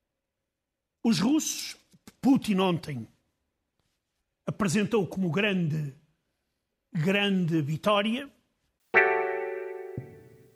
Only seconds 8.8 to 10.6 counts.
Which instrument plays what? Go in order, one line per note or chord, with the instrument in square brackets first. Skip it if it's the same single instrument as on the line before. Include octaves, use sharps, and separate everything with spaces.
[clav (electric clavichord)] F#4 G4 A4 C#5 E5 G5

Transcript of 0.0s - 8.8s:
os russos, Putin ontem apresentou como grande grande vitória